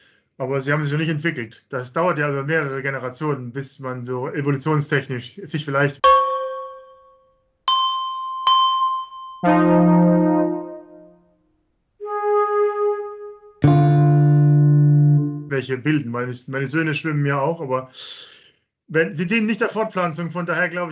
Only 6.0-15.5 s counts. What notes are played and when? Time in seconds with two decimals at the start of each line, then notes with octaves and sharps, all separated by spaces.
6.04 C5 C#6 G7
7.68 C6
8.47 C6
9.43 F3 D#4
12.02 G#4
13.64 D3 F4